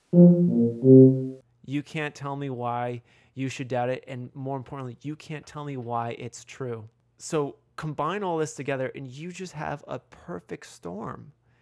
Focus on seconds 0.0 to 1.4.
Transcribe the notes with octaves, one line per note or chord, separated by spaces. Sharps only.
F3
A#2
C3